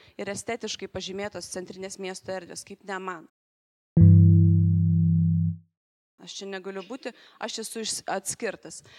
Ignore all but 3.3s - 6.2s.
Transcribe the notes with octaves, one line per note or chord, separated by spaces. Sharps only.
G2 E3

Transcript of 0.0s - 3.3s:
ir estetiškai pažymėtos centrinės miesto erdvės, kaip ne man.